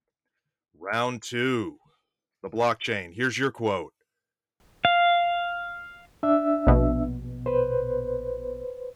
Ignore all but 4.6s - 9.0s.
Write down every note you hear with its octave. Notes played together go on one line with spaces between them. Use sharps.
F5
D4 E5 E6
A#1 B2
B4 C5